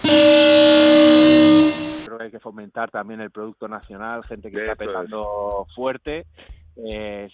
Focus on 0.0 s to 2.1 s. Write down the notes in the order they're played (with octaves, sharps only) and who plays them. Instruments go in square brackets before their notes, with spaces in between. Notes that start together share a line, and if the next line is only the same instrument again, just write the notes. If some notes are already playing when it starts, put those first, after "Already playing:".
[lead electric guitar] D#4 D5